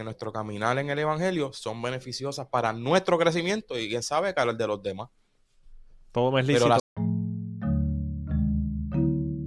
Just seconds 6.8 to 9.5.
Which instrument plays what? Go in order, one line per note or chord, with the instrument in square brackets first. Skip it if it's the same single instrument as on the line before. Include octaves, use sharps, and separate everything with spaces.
[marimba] A2 F3 A3
D#2 D3 F#3 A3
D2 C3 D#3 G#3
D3 F#3 B3 E4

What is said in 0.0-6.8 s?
nuestro caminar en el Evangelio, son beneficiosas para nuestro crecimiento y quién sabe que el de los demás. Todo me es lícito la